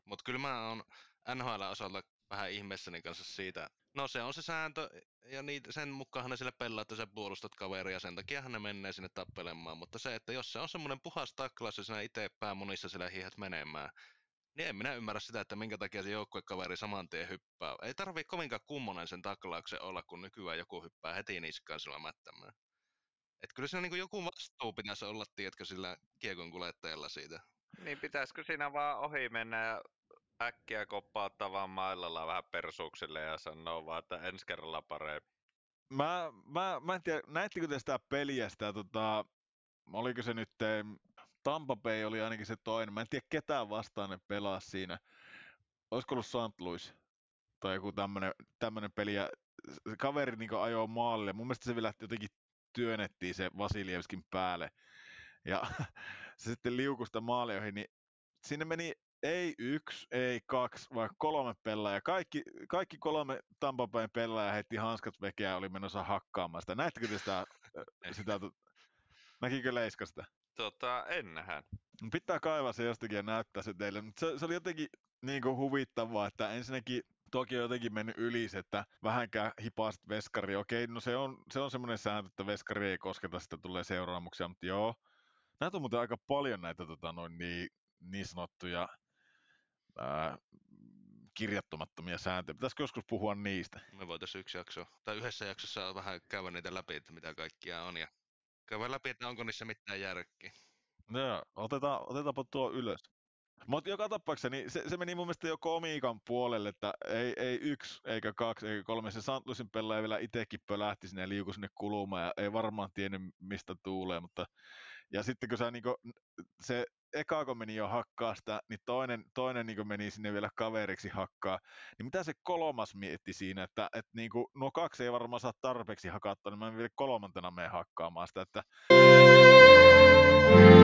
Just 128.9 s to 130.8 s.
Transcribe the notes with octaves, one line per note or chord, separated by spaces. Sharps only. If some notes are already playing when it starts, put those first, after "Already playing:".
Already playing: C3 G3 F4 C5
F2 D3 A3
G2 F3 A3 C4 F4 A4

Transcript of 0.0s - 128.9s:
Mutta kyllä mä oon NHL-osalta vähän ihmeessäni kanssa siitä. No se on se sääntö, ja niitä, sen mukaan ne sille pelaa, että sä puolustat kaveria, sen takia ne menee sinne tappelemaan. Mutta se, että jos se on semmoinen puhas taklaus, ja sinä itse päämunissa sillä hiihet menemään, niin en minä ymmärrä sitä, että minkä takia se joukkuekaveri saman tien hyppää. Ei tarvii kovinkaan kummonen sen taklauksen olla, kun nykyään joku hyppää heti niskaan sillä mättämään. Et kyllä siinä niin joku vastuu pitäisi olla, tiedätkö, sillä kiekon kuljettajalla siitä. Niin pitäisikö siinä vaan ohi mennä ja äkkiä koppauttaa vaan mailalla vähän persuuksille ja sanoo vaan, että ensi kerralla parempi. Mä, mä, mä en tiedä, näittekö te sitä peliä, sitä tota, oliko se nyt, Tampa Bay oli ainakin se toinen, mä en tiedä ketään vastaan ne pelaa siinä. Olisiko ollut St. Louis tai joku tämmönen, tämmönen peli, ja kaveri niin ajoi maalle, mun mielestä se vielä jotenkin työnnettiin se Vasilievskin päälle, ja se sitten liukusta maalioihin, niin sinne meni ei yksi, ei kaksi, vaan kolme pelaajaa. Kaikki, kaikki kolme Tampa Bayn pelaajaa heitti hanskat vekeä oli menossa hakkaamaan sitä. Näettekö te sitä, sitä näkikö Leiskasta? Tota, en nähdä. Pitää kaivaa se jostakin ja näyttää se teille. Mutta se, se, oli jotenkin niin kuin huvittavaa, että ensinnäkin toki on jotenkin mennyt yli että vähänkään hipaast veskari. Okei, no se on, se on semmoinen sääntö, että veskari ei kosketa, sitä tulee seuraamuksia, mutta joo. Näitä on muuten aika paljon näitä tota, noin, niin, niin sanottuja ää, kirjattomattomia sääntöjä. Pitäisikö joskus puhua niistä? Me voitaisiin yksi jakso, tai yhdessä jaksossa vähän käydä niitä läpi, että mitä kaikkia on, ja käydä läpi, että onko niissä mitään järkkiä. Joo, otetaan, otetaanpa tuo ylös. Mutta joka tapauksessa niin se, se, meni mun mielestä jo komiikan puolelle, että ei, ei yksi, eikä kaksi, eikä kolme. Se Santlusin pelaaja vielä itsekin pölähti sinne ja liukui sinne kulumaan ja ei varmaan tiennyt mistä tuulee. Mutta... Ja sitten kun sä niinku, se eka kun meni jo hakkaa sitä, niin toinen, toinen niin meni sinne vielä kaveriksi hakkaa. Niin mitä se kolmas mietti siinä, että, että niin kuin, nuo kaksi ei varmaan saa tarpeeksi hakattua, niin mä vielä kolmantena menen hakkaamaan sitä, että